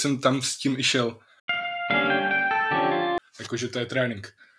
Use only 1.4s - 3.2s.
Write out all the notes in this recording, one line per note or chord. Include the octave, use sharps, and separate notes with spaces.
F5
D3 G3 A#3 C#4 F5
G5
G5
A4
D3 F3 C#4 G4
F4